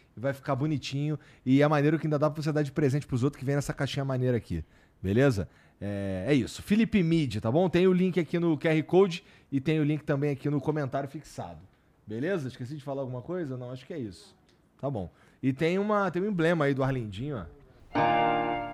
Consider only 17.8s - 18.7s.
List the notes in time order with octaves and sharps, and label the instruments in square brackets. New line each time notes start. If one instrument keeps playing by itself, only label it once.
[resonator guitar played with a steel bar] A#2 D#3 [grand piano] D4 [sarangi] F5